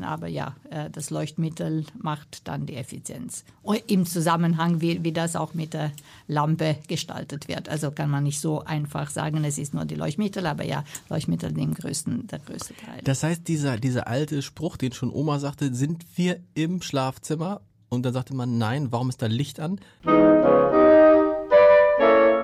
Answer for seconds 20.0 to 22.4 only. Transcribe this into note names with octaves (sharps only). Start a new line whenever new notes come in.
E2 E3 G#3 D#4
C#3 F3 B3 C#4
D#4 G4
B4 D5
A#3 C#4 E4 A4 C#5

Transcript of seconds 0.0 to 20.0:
Aber ja äh, das Leuchtmittel macht dann die Effizienz. Und im Zusammenhang wie, wie das auch mit der Lampe gestaltet wird. Also kann man nicht so einfach sagen es ist nur die Leuchtmittel aber ja Leuchtmittel dem größten der größte Teil. Das heißt dieser dieser alte Spruch den schon Oma sagte sind wir im Schlafzimmer und dann sagte man, nein, warum ist da Licht an?